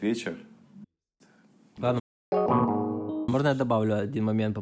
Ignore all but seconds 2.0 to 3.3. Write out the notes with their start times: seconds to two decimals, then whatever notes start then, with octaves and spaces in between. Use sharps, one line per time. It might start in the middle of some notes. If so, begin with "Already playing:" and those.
2.32 F#3 G#4 C#5 D#5
2.48 A1 D#2 B2 A#3
2.68 G#2
3.09 D#4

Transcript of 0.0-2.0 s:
вечер. Ладно,